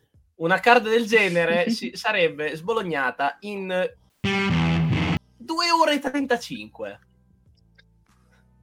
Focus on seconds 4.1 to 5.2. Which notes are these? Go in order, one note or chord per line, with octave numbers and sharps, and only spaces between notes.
G3
E2
F2 D#3